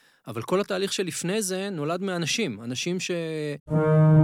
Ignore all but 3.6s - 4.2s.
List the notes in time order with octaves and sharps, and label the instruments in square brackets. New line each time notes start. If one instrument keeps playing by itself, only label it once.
[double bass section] D#3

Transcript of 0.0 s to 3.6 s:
אבל כל התהליך שלפני זה נולד מאנשים, אנשים ש...